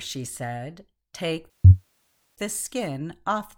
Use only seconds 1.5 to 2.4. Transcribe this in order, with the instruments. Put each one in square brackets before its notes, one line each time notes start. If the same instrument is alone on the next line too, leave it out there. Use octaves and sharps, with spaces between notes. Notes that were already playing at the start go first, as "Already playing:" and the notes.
[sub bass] F#2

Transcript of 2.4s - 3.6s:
the skin off